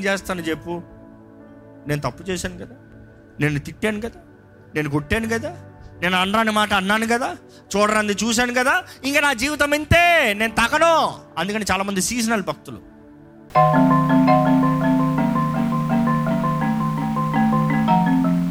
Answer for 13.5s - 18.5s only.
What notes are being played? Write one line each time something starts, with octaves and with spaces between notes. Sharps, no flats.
D#3 D#5 F#5
F#3 C4
D#3
F#3 C4
D#3 D#5 F#5
F#3 C4
D#3
F#3 C4
D#3
F#3 A#3 C#4
D#3
F#3 A#3 C#4
D#3
F#3 A#3 C#4
D#3
F#3 A#3 C#4
D#3
A3 C#4
D#3
A3 C#4
D#3
A3 C#4
D#3
A3 C#4
F3 F#5 A#5
C4
F3